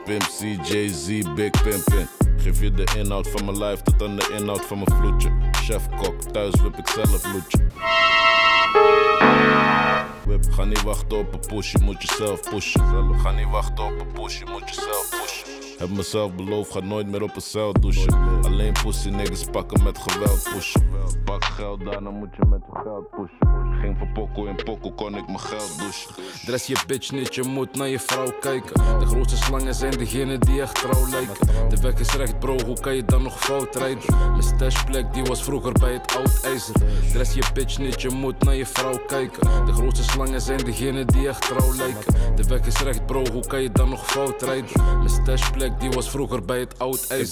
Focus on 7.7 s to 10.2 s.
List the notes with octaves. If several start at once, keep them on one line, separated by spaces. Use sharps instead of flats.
E5 A#5 C6 C#6 E6
G#4 A4 D#5
D2 A3 B3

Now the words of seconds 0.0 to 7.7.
Pimp C, Jay-Z, big pimpin'. Geef je de inhoud van mijn life tot aan de inhoud van mijn vloedje. Chef kok, thuis whip ik zelf loetje.